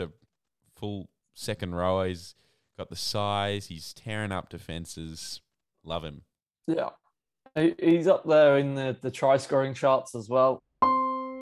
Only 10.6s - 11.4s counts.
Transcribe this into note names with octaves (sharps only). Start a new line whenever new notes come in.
C4 C6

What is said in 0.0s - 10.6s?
a full second rower. He's got the size. He's tearing up defenses. Love him. Yeah. He- He's up there in the, the try scoring charts as well.